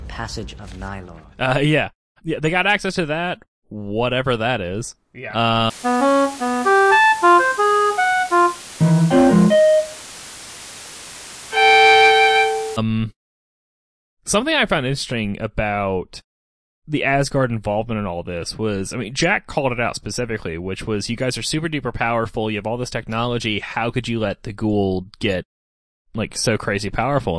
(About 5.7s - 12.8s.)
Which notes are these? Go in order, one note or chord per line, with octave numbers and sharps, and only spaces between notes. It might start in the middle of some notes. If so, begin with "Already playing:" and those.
B3
C#4
B3
G4
A5
F4
C5
G#4
F#5
F4
D#3 E3
C4 F4 C#5 D5 G5
F3 G#3 A#4
D#5
A4 G5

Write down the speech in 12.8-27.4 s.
Um, something I found interesting about the Asgard involvement in all this was, I mean, Jack called it out specifically, which was, you guys are super duper powerful. You have all this technology. How could you let the Goa'uld get like so crazy powerful